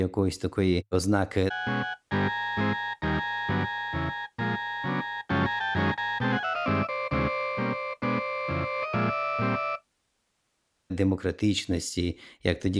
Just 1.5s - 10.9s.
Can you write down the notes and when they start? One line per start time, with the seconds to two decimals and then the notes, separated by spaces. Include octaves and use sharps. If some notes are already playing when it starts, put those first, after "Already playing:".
Already playing: F#5 G#5
1.67 B2 G#3 C#4
2.11 G2 D3 G3 B3 G#5 A#5
2.57 G#2 E3 G#3 C4
3.02 D#2 D#3 G3 G#5 A#5
3.49 G2 D3 F#3 B3
3.93 E2 C#3 E3
4.38 A#2 F3 G#3 G#5 A#5
4.84 C#3 F#3 B3 D4
5.29 F#2 C#3 F3 G#3 C#4 G5 A5
5.45 G#5 A#5
5.60 G5 A5
5.75 F#2 D#3 G#3 C#4 G#5 A#5
5.98 G#5 A#5
6.20 B2 G#3 C4 G5 A5
6.32 F#5 G#5
6.43 E5 F#5
6.55 D#5 F5
6.66 G2 D#3 G#3 C4 D5 E5
6.89 C5 D5
7.11 D2 C3 E3 G#3 C#4 C5 D5
7.57 B2 G3 A#3 C#4
8.02 B2 G#3 B3 D4 C5 D5
8.48 F2 C#3 E3
8.82 D#5
8.93 A#2 F3 G#3 D5 E5
9.39 A#2 G3 C4